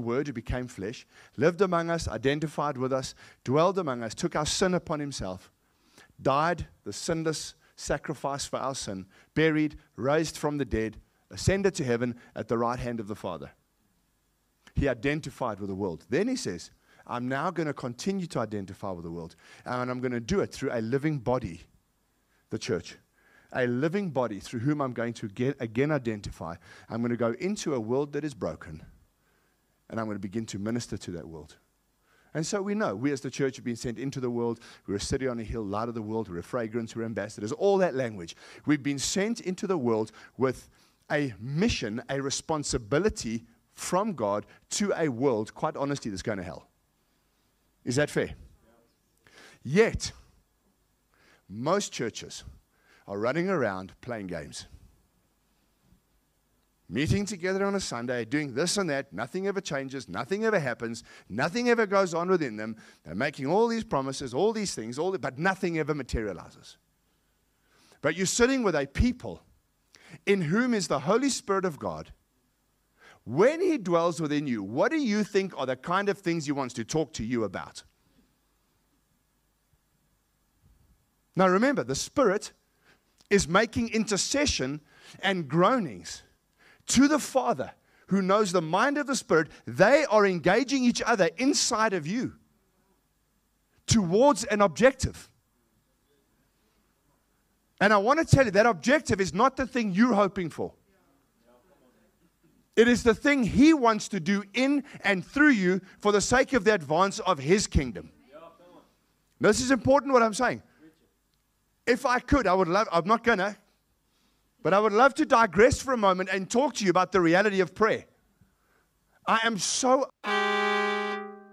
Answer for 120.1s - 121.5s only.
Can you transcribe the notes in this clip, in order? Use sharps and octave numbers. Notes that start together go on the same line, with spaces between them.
G#3 G4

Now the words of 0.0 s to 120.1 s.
Word who became flesh, lived among us, identified with us, dwelled among us, took our sin upon Himself, died the sinless sacrifice for our sin, buried, raised from the dead, ascended to heaven at the right hand of the Father. He identified with the world. Then He says, I'm now going to continue to identify with the world. And I'm going to do it through a living body, the church. A living body through whom I'm going to get, again identify. I'm going to go into a world that is broken. And I'm going to begin to minister to that world. And so we know, we as the church have been sent into the world. We're a city on a hill, light of the world. We're a fragrance, we're ambassadors, all that language. We've been sent into the world with a mission, a responsibility from God to a world, quite honestly, that's going to hell. Is that fair? Yet, most churches are running around playing games. Meeting together on a Sunday, doing this and that. Nothing ever changes. Nothing ever happens. Nothing ever goes on within them. They're making all these promises, all these things, all the, but nothing ever materializes. But you're sitting with a people in whom is the Holy Spirit of God. When He dwells within you, what do you think are the kind of things He wants to talk to you about? Now remember, the Spirit is making intercession and groanings to the Father who knows the mind of the Spirit. They are engaging each other inside of you towards an objective. And I want to tell you that objective is not the thing you're hoping for. It is the thing He wants to do in and through you for the sake of the advance of His kingdom. This is important what I'm saying. If I could, I would love, I'm not to, but I would love to digress for a moment and talk to you about the reality of prayer. I am so